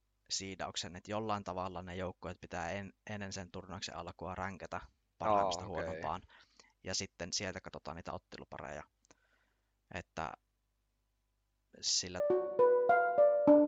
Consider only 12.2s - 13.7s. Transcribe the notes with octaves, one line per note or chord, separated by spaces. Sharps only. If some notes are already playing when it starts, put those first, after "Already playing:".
Already playing: D5
F#4
B4
F5
D5
D4